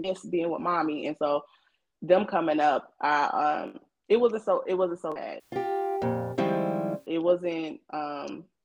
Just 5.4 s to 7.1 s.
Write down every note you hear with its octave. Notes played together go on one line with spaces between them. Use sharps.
F4 G4
F2 A#2
D#3 F3 G3 G#3 C4 E4